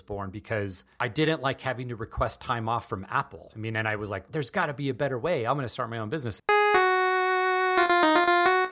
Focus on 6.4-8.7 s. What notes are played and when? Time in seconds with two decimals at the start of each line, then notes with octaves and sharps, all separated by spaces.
6.49 G#4
6.74 F#4
7.77 F4
7.89 F4
8.03 D#4
8.15 F4
8.28 F4
8.46 F#4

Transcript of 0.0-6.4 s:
born because I didn't like having to request time off from Apple. I mean, and I was like, there's got to be a better way. I'm going to start my own business.